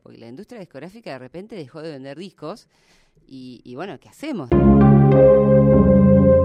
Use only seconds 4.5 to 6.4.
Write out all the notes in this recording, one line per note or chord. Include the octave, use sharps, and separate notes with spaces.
C#2 C#3 G#3 F4
G4
C#2 C#3 G#3 C5
F2 C#3 G3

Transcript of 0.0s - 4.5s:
porque la industria discográfica de repente dejó de vender discos y, y bueno, ¿qué hacemos?